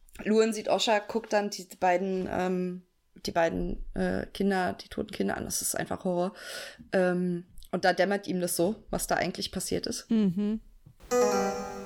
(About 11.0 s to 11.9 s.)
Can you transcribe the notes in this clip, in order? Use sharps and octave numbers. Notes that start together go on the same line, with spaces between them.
B3
G#3
G3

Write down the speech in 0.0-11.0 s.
Luan sieht Osha, guckt dann die beiden ähm, die beiden äh, Kinder, die toten Kinder an. Das ist einfach Horror. Ähm, und da dämmert ihm das so, was da eigentlich passiert ist. Mhm.